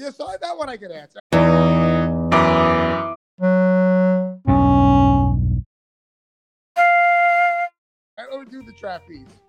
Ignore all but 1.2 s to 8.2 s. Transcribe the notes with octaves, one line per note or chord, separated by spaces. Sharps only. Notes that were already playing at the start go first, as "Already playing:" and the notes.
E2 E3 D#4
F#2 E3 D6 D#6
F#3
B1 E2 G2 C#4
F5